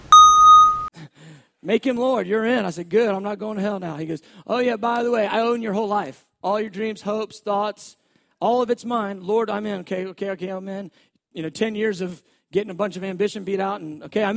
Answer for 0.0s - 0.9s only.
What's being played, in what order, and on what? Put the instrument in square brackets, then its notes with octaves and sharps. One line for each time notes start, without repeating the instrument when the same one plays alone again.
[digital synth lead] D#6